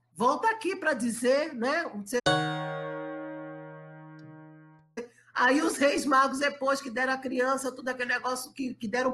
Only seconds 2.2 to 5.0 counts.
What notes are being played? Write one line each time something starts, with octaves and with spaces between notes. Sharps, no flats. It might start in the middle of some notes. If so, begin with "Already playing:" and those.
D#3 C#5 F#5